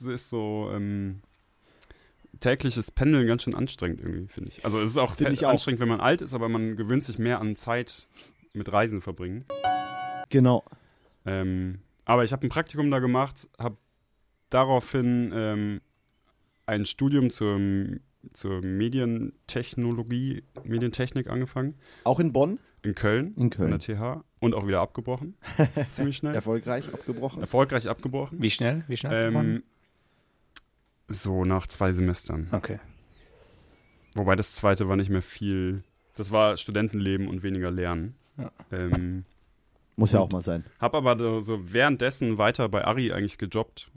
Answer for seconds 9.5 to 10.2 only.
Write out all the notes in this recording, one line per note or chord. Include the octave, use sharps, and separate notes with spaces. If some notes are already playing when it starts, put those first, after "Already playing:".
Already playing: C#5
F#5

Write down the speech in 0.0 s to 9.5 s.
ist so ähm, tägliches Pendeln ganz schön anstrengend irgendwie, finde ich. Also es ist auch, ich auch. anstrengend, wenn man alt ist, aber man gewöhnt sich mehr an Zeit mit Reisen verbringen.